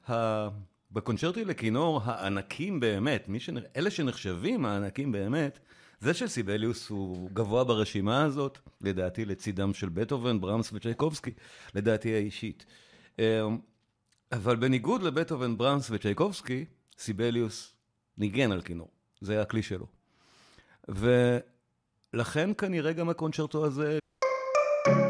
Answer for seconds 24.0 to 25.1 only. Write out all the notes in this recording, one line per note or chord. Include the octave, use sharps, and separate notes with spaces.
C5
D5
C#3 F3 G#3 C#5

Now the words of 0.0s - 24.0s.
ה... בקונצ'רטי לכינור הענקים באמת, שנ... אלה שנחשבים הענקים באמת, זה של סיבליוס הוא גבוה ברשימה הזאת, לדעתי לצידם של בטהובן, ברמס וצ'ייקובסקי, לדעתי האישית. אמ, אבל בניגוד לבטהובן, ברמס וצ'ייקובסקי, סיבליוס ניגן על כינור, זה היה הכלי שלו. ולכן כנראה גם הקונצ'רטו הזה